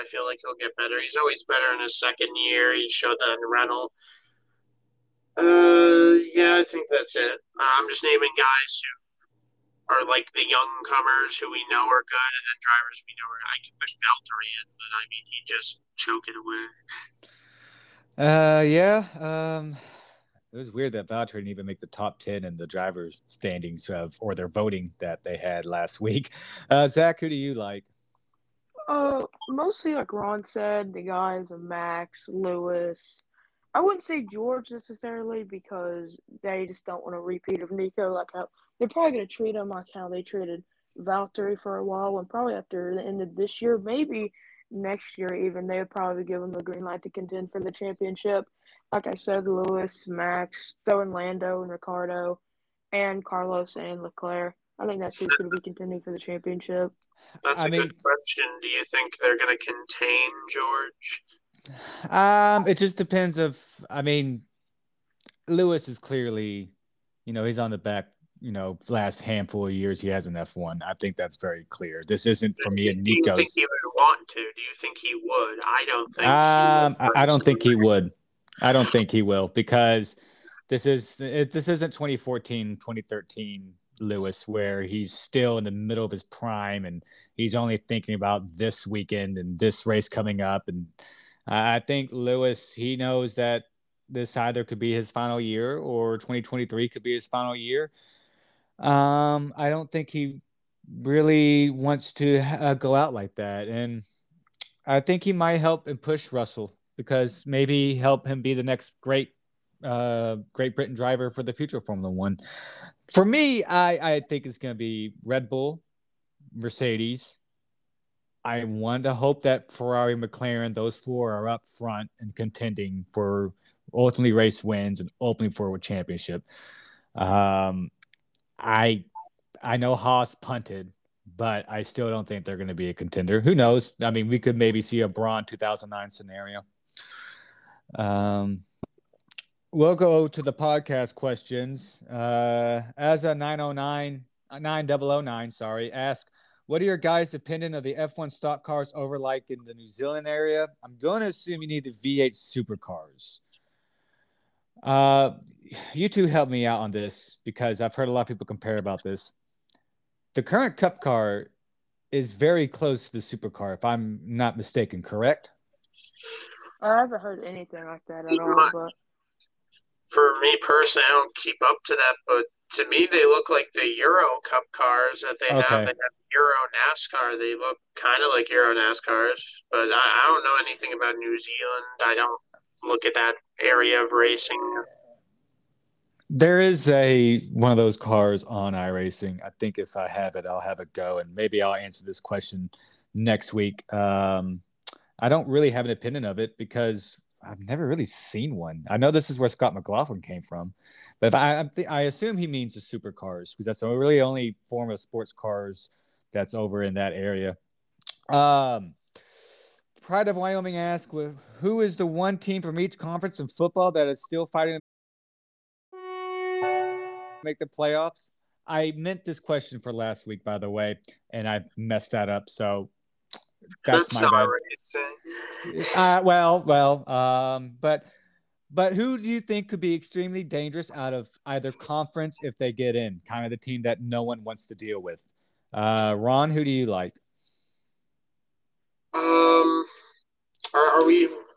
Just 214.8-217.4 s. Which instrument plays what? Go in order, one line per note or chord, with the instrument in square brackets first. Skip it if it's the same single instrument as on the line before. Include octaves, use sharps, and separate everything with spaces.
[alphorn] F#4
[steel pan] D5 F#5 A5